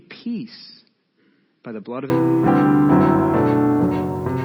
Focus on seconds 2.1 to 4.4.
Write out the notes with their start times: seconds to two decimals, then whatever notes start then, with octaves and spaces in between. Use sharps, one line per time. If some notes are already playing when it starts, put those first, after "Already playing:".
Already playing: C3 E3 B3
2.43 D2 D3 G3 C4 G4
2.89 G1 F#2 F#3 C4 E4
3.34 B2 A3 D4
3.80 F#1 F#2 F#3
4.26 C3